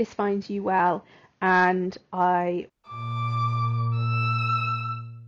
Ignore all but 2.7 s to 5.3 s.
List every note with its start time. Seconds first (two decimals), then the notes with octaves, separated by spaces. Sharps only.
2.89 A#2 D6
3.97 E6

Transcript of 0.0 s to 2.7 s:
this finds you well, and I